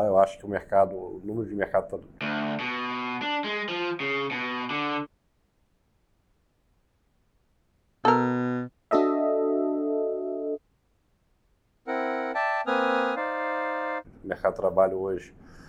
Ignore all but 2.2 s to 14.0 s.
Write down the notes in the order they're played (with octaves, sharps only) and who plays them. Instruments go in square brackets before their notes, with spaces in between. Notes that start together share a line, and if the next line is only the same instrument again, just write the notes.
[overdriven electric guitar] D2
B2
D4
G#3
F3
C#3
B2
D3
[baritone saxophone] B2 [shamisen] A4 A#4
[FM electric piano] D4 F#4 A4 D#5 E5
[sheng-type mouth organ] C4 E4 A#4 F#5
D5 E5 G5 A5
A#3 C4 B4 G#5 D#6 F6
D#4 C5 D5 F5